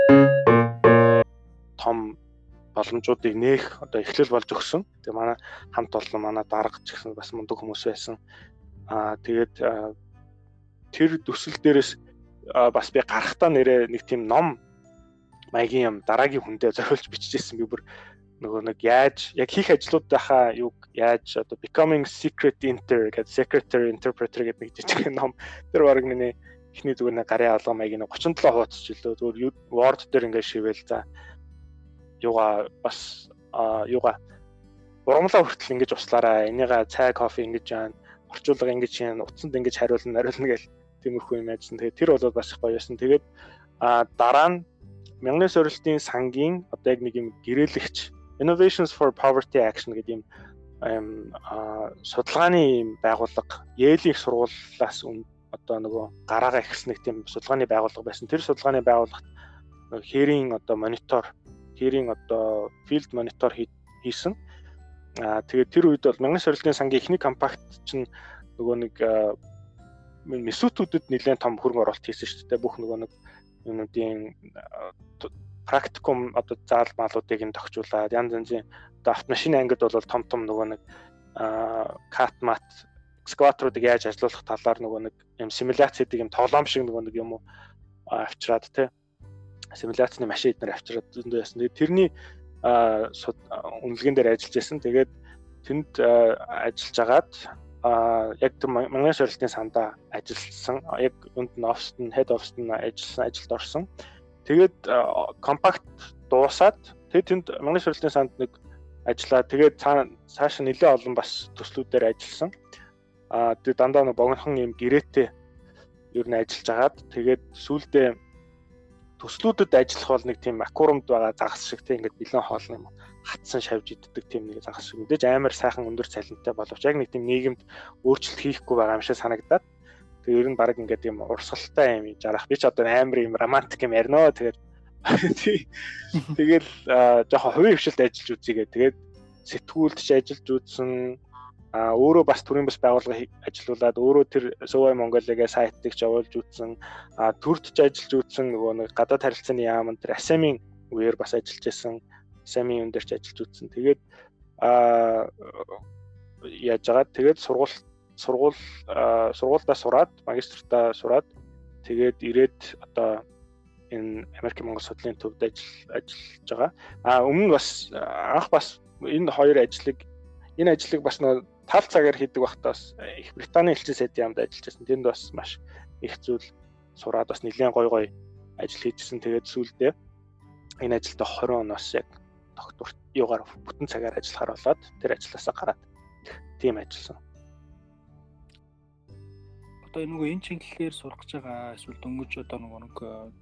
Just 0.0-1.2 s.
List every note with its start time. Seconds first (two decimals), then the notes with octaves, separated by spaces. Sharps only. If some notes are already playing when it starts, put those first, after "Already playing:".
Already playing: C#5
0.09 C#3
0.47 A#2
0.84 A#2 C#5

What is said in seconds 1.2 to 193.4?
том боломжуудыг нээх одоо эхлэл болж өгсөн. Тэгээ манай хамт олон манай дарга ч гэсэн бас мундаг хүмүүс байсан. Аа тэгээд тэр төсөл дээрээс бас би гарахтаа нэрээ нэг тийм ном маягийн юм дараагийн хүндээ зориулж бичижсэн би бүр нөгөө нэг яаж яг хийх ажлуудынхаа юг яаж одоо becoming secret inter гэдэг secretary interpreter гэдэг нэг жижиг ном. Тэр баг миний эхний зүгээр нэг гарын алга маягийн 37 хуудас ч илүү зүгээр word дээр ингээд шивэл за. Юугаа бас юугаа урамлаа хүртэл ингэж услаараа энийгээ цай кофе ингэж яана. Орчуулга ингэж яана. Утсанд ингэж хариулна хариулна гэл тиймэрхүү юм яжсан. Тэгээд тэр бол бас их гоё байсан. Тэгээд дараа нь мянган сорилтын сангийн одоо яг нэг юм гэрээлэгч Innovations for Poverty Action гэдэг юм юм судалгааны байгууллага Yale-ийн сургуулиас одоо нөгөө гараагаа ихсэн нэг тийм судалгааны байгууллага байсан. Тэр судалгааны байгууллагт хэрийн одоо монитор, хэрийн одоо field монитор хийсэн. Аа тэгээд тэр үед бол мянган сорилтын сангийн эхний компакт чинь нөгөө нэг месүтүүдэд нэлээд том хөрөнгө оруулалт хийсэн шүү дээ. Бүх нөгөө нэг юмнуудын практикум одоо заал малуудыг нь тогтчуулаад янз янзын одоо автомашины ангид бол том том нөгөө нэг кат мат экскаваторуудыг яаж ажилуулах талаар нөгөө нэг юм симуляцэдэг юм тоглоом шиг нөгөө нэг юм уу авчираад те симуляцны машин эднэр авчираад зөндөө яасан. Тэрний үнэлгээн дээр ажиллаж байсан. Тэгээд тэнд ажиллаж агаад яг тэр манган сорилтын сандаа ажилласан. Яг үнд нь оффист нь head office нь ажилласан, ажилд орсон. Тэгээд компакт дуусаад тэгээд тэнд манган сорилтын санд нэг ажиллаа. Тэгээд цааш нэлээ олон бас төслүүдээр ажилласан. Аа тэгээд дандаа нэг богинохон юм гэрээтэй ер нь ажиллаж агаад тэгээд сүүлдээ төслүүдэд ажиллах бол нэг тийм акурамд байгаа загас шиг тийм ингээд бэлэн хоолны юм хатсан шавж иддэг тийм нэг загас шиг мэдээж амар сайхан өндөр цалинтай боловч яг нэг тийм нийгэмд өөрчлөлт хийхгүй байгаа юм шиг санагдаад Тэгээ ер нь баг ингээд юм урсгалтай юм жарах. Би ч одоо амар юм романтик юм ярина. Тэгээд тэгэл жоохон хувийн хвшилт ажиллаж үзье. Тэгээд сэтгүүлд ч ажиллаж үзсэн. А өөрөө бас төрийн бас байгууллага ажилуулад өөрөө тэр Sova Mongolia-гээ сайтыг явуулж үзсэн. А төрд ч ажиллаж үзсэн нөгөө нэг гадаад харилцааны яамн тэр Асамын үеэр бас ажиллаж байсан. Асамын юм дээр ч ажиллаж үзсэн. Тэгээд а яаж байгаа. Тэгээд сургууль сургууль сургуульдаа сураад магистртаа сураад тэгээд ирээд одоо энэ Америк Монгол судлалын төвд ажил ажиллаж байгаа. А өмнө бас анх бас энэ хоёр ажлыг энэ ажлыг бас нөө тал цагаар хийдэг байхдаа бас Их Британий элчин сайдын яамд ажиллаж байсан. Тэнд бас маш их зүйл сураад бас нэлээд гой гой ажил хийжсэн. Тэгээд сүүлдээ энэ ажилдаа 20 оноос яг докторт юугаар бүтэн цагаар ажиллахаар болоод тэр ажилласаа гараад тийм ажилласан одоо нөгөө энэ чиглэлээр сурах гэж байгаа эсвэл дөнгөж одоо нөгөө нэг э,